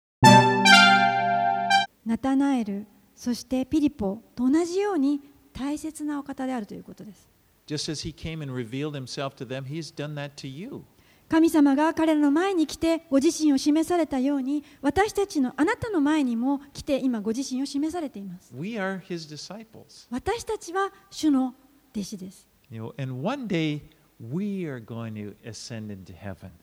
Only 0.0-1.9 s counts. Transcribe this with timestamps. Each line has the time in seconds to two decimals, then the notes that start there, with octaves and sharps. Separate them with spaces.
0.23 B2 G3 A5
0.65 G5
0.72 F5
1.70 G5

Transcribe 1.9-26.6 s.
ナタナエル、そしてピリポと同じように大切なお方であるということです。Just as he came and revealed himself to them, he's done that to you. 神様が彼らの前に来てご自身を示されたように私たちのあなたの前にも来て今ご自身を示されています。We are his disciples. 私たちは主の弟子です。You know, and one day we are going to ascend into heaven.